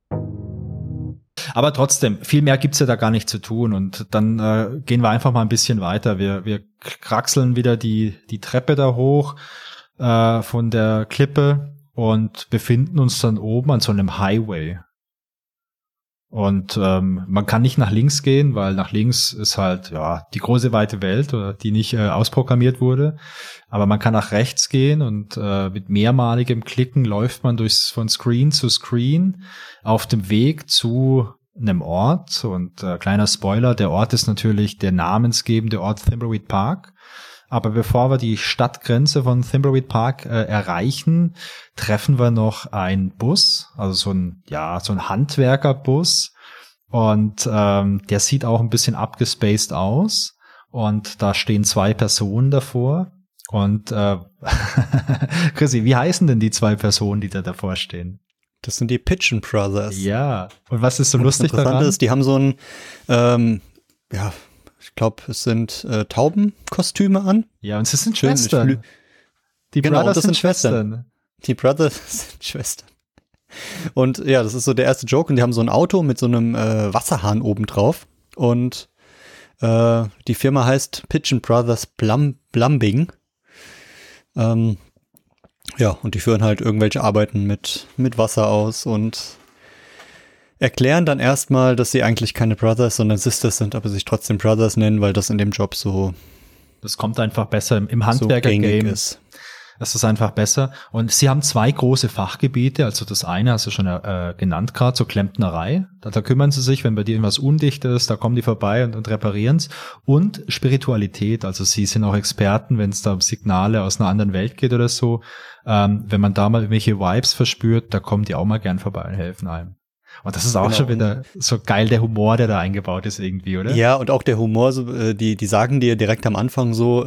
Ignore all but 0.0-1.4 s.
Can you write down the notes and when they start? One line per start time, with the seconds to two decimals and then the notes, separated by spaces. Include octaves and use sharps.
0.11 E2 G#2 B2 D#3